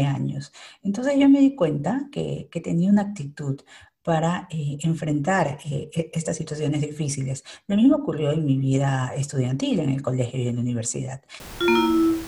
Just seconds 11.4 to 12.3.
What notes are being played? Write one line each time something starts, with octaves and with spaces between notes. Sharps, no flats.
F4
A#3
E4